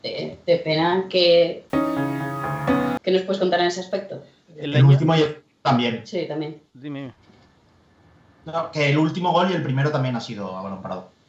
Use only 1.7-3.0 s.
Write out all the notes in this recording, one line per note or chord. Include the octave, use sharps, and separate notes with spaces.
E3 C#4 D#4
C#3
C#3
D2
B1 B3 C#4